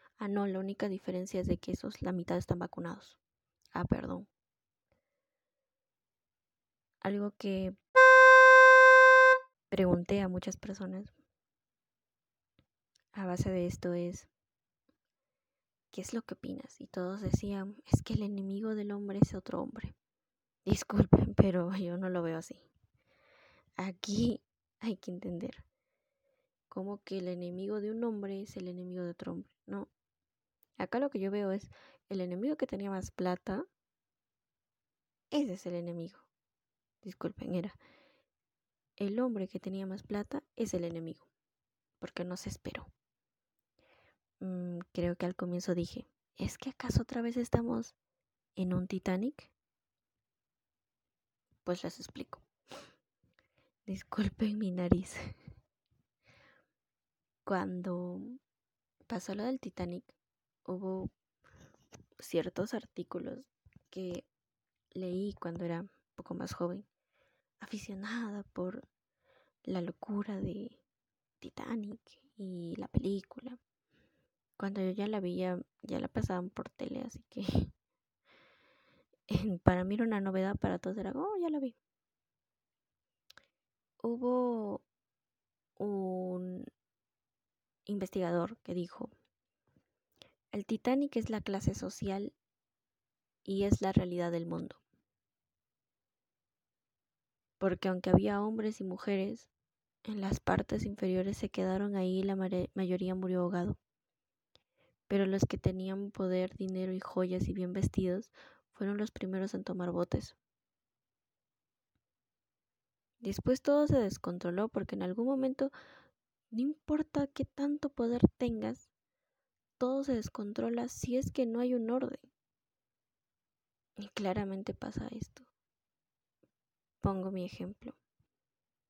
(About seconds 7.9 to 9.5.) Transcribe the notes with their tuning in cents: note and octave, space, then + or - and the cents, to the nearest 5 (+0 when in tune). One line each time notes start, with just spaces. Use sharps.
C5 -10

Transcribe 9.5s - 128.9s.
pregunté a muchas personas a base de esto es, ¿qué es lo que opinas? Y todos decían, es que el enemigo del hombre es otro hombre. Disculpen, pero yo no lo veo así. Aquí hay que entender como que el enemigo de un hombre es el enemigo de otro hombre. No. Acá lo que yo veo es el enemigo que tenía más plata. Ese es el enemigo. Disculpen, era el hombre que tenía más plata es el enemigo. Porque no se esperó. Mm, creo que al comienzo dije, ¿es que acaso otra vez estamos en un Titanic? Pues les explico. Disculpen mi nariz. Cuando pasó lo del Titanic, hubo ciertos artículos que leí cuando era un poco más joven, aficionada por la locura de Titanic y la película. Cuando yo ya la vi, ya, la pasaban por tele, así que para mí era una novedad, para todos era, oh, ya la vi. Hubo un investigador que dijo, el Titanic es la clase social y es la realidad del mundo. Porque aunque había hombres y mujeres, en las partes inferiores se quedaron ahí y la mayoría murió ahogado. Pero los que tenían poder, dinero y joyas y bien vestidos fueron los primeros en tomar botes. Después todo se descontroló porque en algún momento no importa qué tanto poder tengas, todo se descontrola si es que no hay un orden. Y claramente pasa esto. Pongo mi ejemplo.